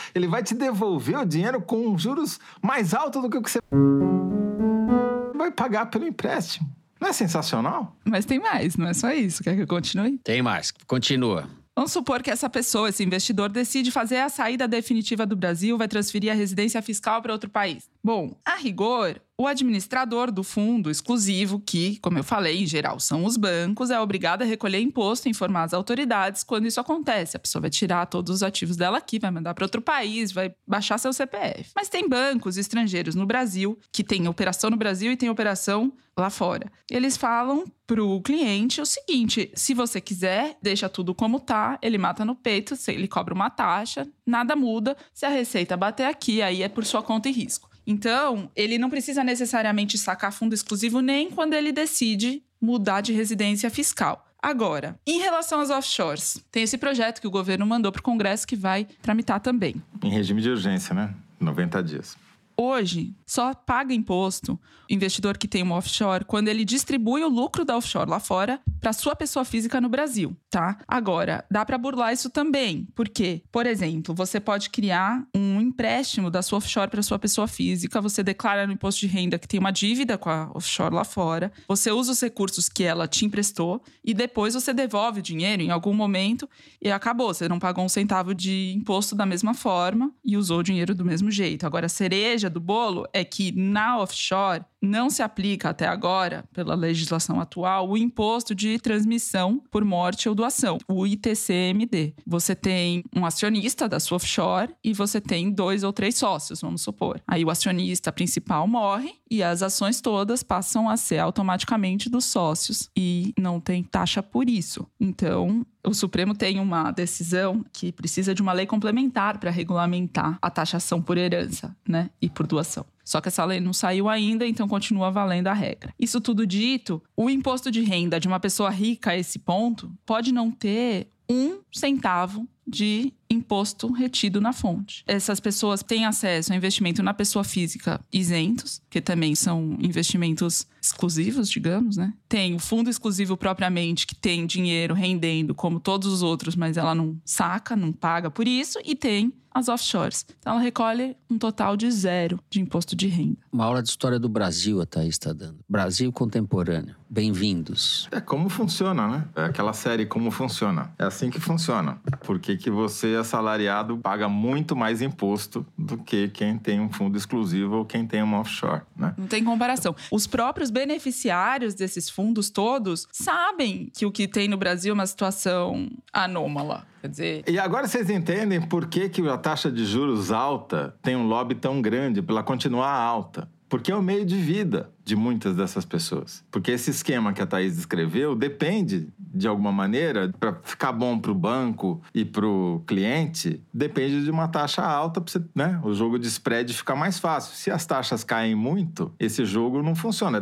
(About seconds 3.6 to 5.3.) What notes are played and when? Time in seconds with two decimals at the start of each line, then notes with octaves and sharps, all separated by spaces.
3.72 C#3
4.01 F#3
4.30 G#3
4.59 A3
4.88 B3